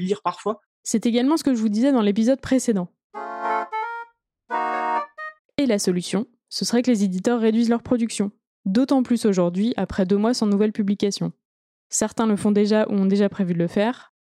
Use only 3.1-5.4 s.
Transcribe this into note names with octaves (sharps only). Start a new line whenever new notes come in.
A3 C#4 F4 G#4
A#4
A4
A4
A#4
A#3 D#4 F#4 B4
C#5
D5
D#5